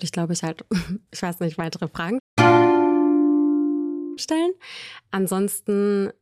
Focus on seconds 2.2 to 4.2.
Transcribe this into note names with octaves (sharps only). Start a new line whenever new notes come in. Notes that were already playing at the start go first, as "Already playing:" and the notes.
D4 F4 F#4